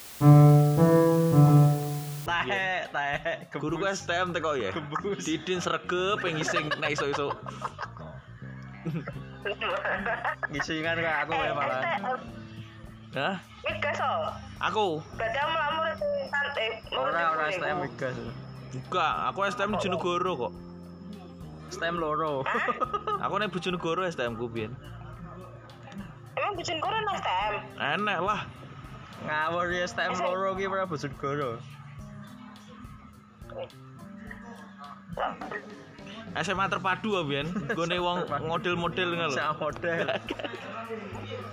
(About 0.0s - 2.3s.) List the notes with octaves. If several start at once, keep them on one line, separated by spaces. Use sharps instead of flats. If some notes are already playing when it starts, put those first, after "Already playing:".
D3
E3
D3